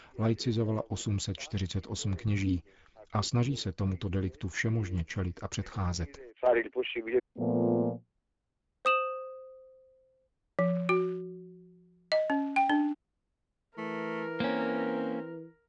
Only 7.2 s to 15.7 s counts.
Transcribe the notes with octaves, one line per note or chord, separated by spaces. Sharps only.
A#2 F3 A3 B3
C5 D#6 E7 F#7
F3
F#4
D#5
C#4
G5
D4
E3 A3 A#4
A#3 C4 C#4